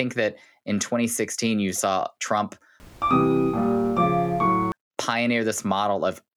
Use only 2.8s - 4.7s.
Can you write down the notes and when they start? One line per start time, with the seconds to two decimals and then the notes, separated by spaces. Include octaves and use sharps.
3.02 D6
3.11 C3 E3 G3 D#6
3.53 A#2 G3
3.97 C#3 F3 D6
4.40 A2 F#3 C#6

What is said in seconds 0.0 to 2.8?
think that in 2016, you saw Trump